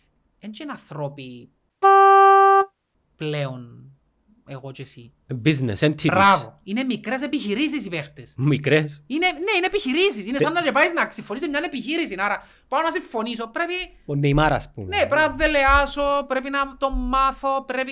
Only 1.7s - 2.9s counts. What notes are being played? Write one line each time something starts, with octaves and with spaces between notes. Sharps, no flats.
G4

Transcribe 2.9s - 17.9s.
πλέον εγώ και εσύ. Business entities. Μπράβο. Είναι μικρές επιχειρήσεις οι παίχτες. Μικρές. Είναι, ναι, είναι επιχειρήσεις. Είναι σαν να και πάεις να συμφωνείς σε μια επιχείρηση. Άρα, πάω να συμφωνήσω. Πρέπει, Ο Νεϊμάρ ας πούμε. ναι, πρέπει να δελεάσω, πρέπει να το μάθω, πρέπει...